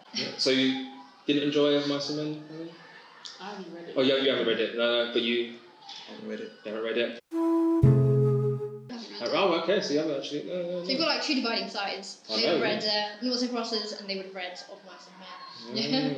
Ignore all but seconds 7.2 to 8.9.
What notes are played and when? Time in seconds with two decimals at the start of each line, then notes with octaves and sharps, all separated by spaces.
7.32 E4
7.83 C3 A3 G#4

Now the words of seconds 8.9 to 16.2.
Haven't read it. Oh, okay. So you haven't actually. No, no, no. So you've got like two dividing sides. I They would know, have read uh, Noughts and Crosses and they would have read Of Mice and Men.